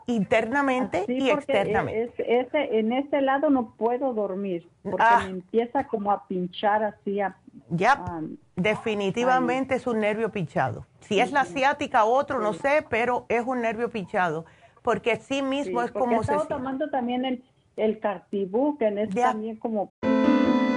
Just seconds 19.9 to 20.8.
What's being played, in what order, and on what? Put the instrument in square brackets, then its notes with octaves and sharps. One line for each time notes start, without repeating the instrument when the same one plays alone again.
[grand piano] A3 C4 [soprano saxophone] B4
[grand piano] B3 D4
B3 D4